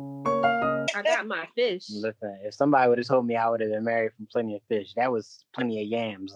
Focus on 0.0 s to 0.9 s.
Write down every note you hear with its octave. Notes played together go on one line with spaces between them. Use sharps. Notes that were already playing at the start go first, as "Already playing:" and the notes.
Already playing: C#3
A#3 C#5 C#6
F5 F6
C#3 D#5 D#6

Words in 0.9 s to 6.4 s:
I got my fish. Listen, if somebody would have told me I would have been married from plenty of fish, that was plenty of yams.